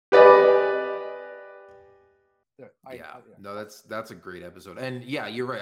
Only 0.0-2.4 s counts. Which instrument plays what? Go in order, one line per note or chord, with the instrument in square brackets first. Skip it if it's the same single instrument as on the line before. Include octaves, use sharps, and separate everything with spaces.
[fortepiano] G4 B4 D5 D#5 G#5